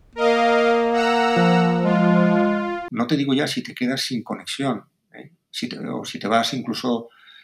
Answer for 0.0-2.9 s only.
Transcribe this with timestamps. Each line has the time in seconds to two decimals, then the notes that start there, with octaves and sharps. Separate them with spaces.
0.16 A#3 A#4 D#5 F5
0.93 F#5 A#5 E6
1.36 F3
1.84 G#3 F4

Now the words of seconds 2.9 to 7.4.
No te digo ya si te quedas sin conexión, ¿eh? o si te vas incluso